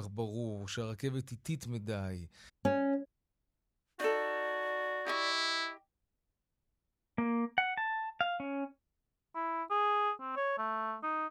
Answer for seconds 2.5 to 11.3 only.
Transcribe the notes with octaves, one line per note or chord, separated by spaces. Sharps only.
C#4
D#4 F#4 A4 D5
E4 G4 D#5 C#6
A#3
F#5
A5
F5
C#4
E4
G#4
C4
C#5
A3
D#4